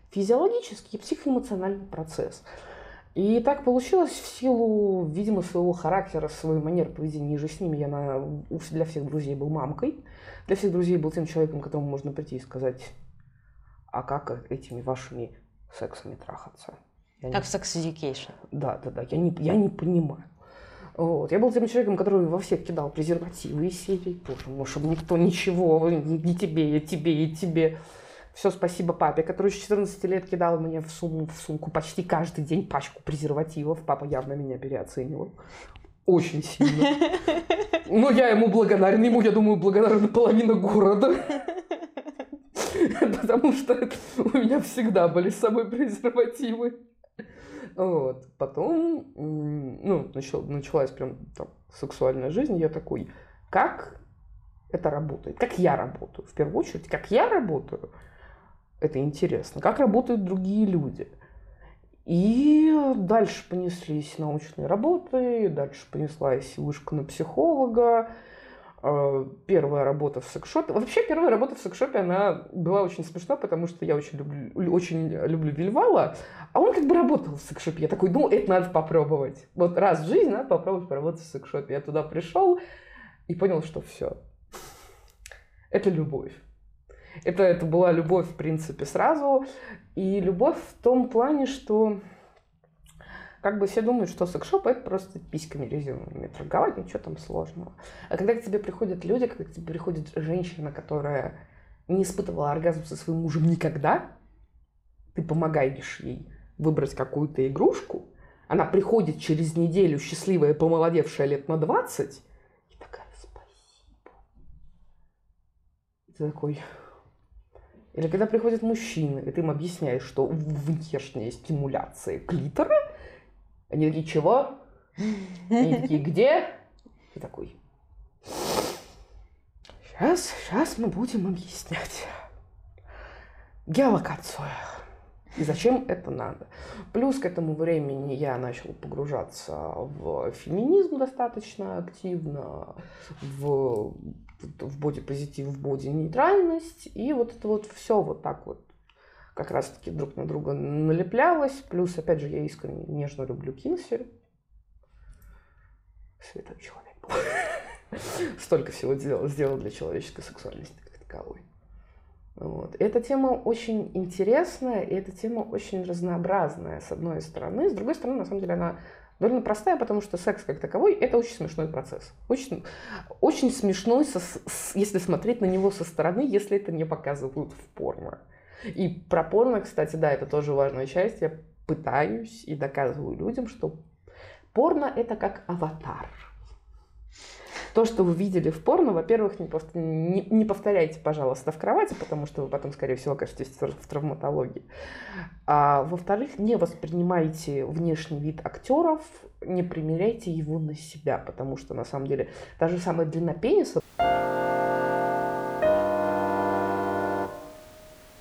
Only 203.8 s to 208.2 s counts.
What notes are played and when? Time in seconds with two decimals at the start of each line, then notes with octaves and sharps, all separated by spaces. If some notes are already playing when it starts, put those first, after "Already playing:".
203.99 C3 F3 A#3 D4 F5
205.62 G2 D#3 G3 D4 F4 D#5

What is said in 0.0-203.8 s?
физиологический и психоэмоциональный процесс. И так получилось в силу, видимо, своего характера, своей манеры поведения. И же с ними я на, для всех друзей был мамкой. Для всех друзей был тем человеком, к которому можно прийти и сказать, а как этими вашими сексами трахаться? Я как не... Sex Education. Да, да, да. Я не, я не понимаю. Вот. Я был тем человеком, который во всех кидал презервативы из серии. Боже мой, чтобы никто ничего, не тебе, и тебе, и тебе. Все спасибо папе, который с 14 лет кидал мне в, сумму, в сумку почти каждый день пачку презервативов. Папа явно меня переоценивал. Очень сильно. Но я ему благодарен. Ему, я думаю, благодарна половина города. Потому что у меня всегда были с собой презервативы. Вот. Потом ну, начал, началась прям там сексуальная жизнь. Я такой, как это работает? Как я работаю? В первую очередь, как я работаю– это интересно. Как работают другие люди. И дальше понеслись научные работы, дальше понеслась вышка на психолога. Э, первая работа в секшопе. Вообще, первая работа в секшопе, она была очень смешна, потому что я очень люблю, очень люблю Вильвала, а он как бы работал в секшопе. Я такой, ну, это надо попробовать. Вот раз в жизни надо попробовать поработать в секшопе. Я туда пришел и понял, что все. Это любовь. Это, это была любовь, в принципе, сразу. И любовь в том плане, что как бы все думают, что секшоп это просто письками резиновыми торговать, ничего там сложного. А когда к тебе приходят люди, когда к тебе приходит женщина, которая не испытывала оргазм со своим мужем никогда, ты помогаешь ей выбрать какую-то игрушку, она приходит через неделю счастливая, помолодевшая лет на 20, и такая, спасибо. И ты такой... Или когда приходят мужчины, и ты им объясняешь, что внешняя стимуляция клитора они такие, чего? Они такие, где? И такой, сейчас, сейчас мы будем объяснять геолокацию. И зачем это надо? Плюс к этому времени я начал погружаться в феминизм достаточно активно, в, в бодипозитив, в боди-нейтральность. И вот это вот все вот так вот как раз-таки друг на друга налеплялось. Плюс, опять же, я искренне нежно люблю Кинси. Святой человек. Столько всего сделал, сделал для человеческой сексуальности как таковой. Вот. Эта тема очень интересная, и эта тема очень разнообразная, с одной стороны. С другой стороны, на самом деле, она довольно простая, потому что секс как таковой– это очень смешной процесс. Очень, очень смешной, со, с, если смотреть на него со стороны, если это не показывают в порно. И про порно, кстати, да, это тоже важная часть. Я пытаюсь и доказываю людям, что порно это как аватар. То, что вы видели в порно, во-первых, не, повтор... не, не повторяйте, пожалуйста, в кровати, потому что вы потом, скорее всего, окажетесь в травматологии. А во-вторых, не воспринимайте внешний вид актеров, не примеряйте его на себя, потому что, на самом деле, та же самая длина пениса